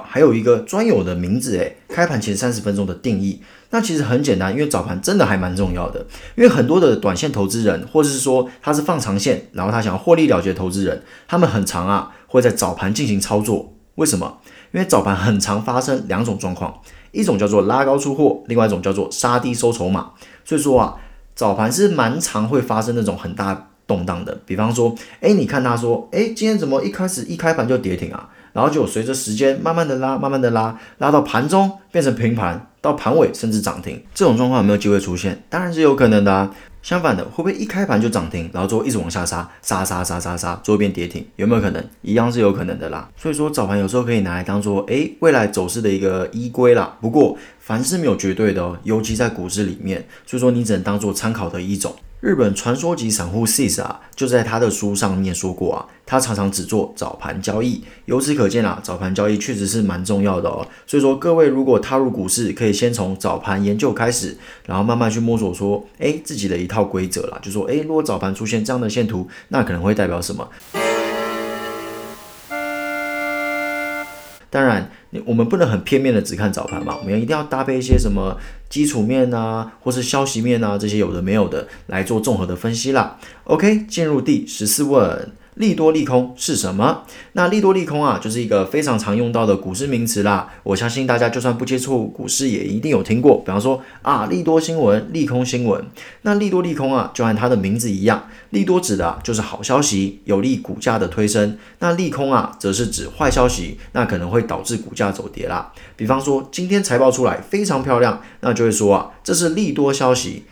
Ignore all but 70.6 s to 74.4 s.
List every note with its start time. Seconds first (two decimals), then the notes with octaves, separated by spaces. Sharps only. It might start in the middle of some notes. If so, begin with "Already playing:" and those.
70.74 A2 G#3 G4
72.51 D4 F5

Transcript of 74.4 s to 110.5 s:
当然，我们不能很片面的只看早盘嘛，我们一定要搭配一些什么基础面啊，或是消息面啊，这些有的没有的来做综合的分析啦。OK，进入第十四问。利多利空是什么？那利多利空啊，就是一个非常常用到的股市名词啦。我相信大家就算不接触股市，也一定有听过。比方说啊，利多新闻、利空新闻。那利多利空啊，就按它的名字一样，利多指的就是好消息，有利股价的推升。那利空啊，则是指坏消息，那可能会导致股价走跌啦。比方说今天财报出来非常漂亮，那就会说啊，这是利多消息。